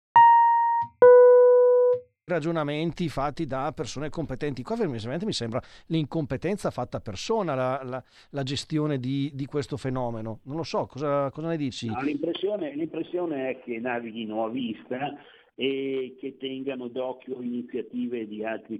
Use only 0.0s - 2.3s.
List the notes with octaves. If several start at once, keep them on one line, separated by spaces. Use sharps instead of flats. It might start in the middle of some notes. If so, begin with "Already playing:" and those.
A#5
B4